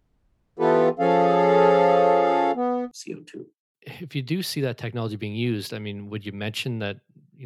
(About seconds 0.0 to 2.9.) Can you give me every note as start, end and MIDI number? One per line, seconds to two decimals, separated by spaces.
0.59 0.89 52
0.59 0.89 59
0.59 0.89 65
0.59 0.89 67
0.59 0.89 69
0.59 0.89 71
0.99 2.51 53
0.99 2.51 61
0.99 2.51 68
0.99 2.51 69
0.99 2.51 77
2.55 2.84 59